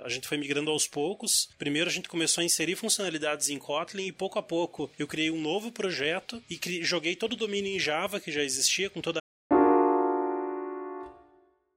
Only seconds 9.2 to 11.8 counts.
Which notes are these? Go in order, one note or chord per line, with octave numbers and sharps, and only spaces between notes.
D4 F4 F#4 G#4 A#4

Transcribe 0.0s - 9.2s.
A gente foi migrando aos poucos. Primeiro a gente começou a inserir funcionalidades em Kotlin e pouco a pouco eu criei um novo projeto e joguei todo o domínio em Java que já existia, com toda